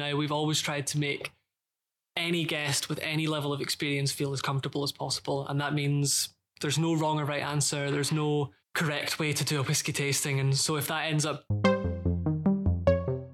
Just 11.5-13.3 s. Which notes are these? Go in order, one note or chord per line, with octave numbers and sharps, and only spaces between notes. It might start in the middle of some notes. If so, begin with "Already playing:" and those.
Already playing: G#2
G3 C5
F2
F2
D#3
G3
F2
F2 C#5
C3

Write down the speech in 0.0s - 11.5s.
now, we've always tried to make any guest with any level of experience feel as comfortable as possible, and that means there's no wrong or right answer. There's no correct way to do a whiskey tasting, and so if that ends up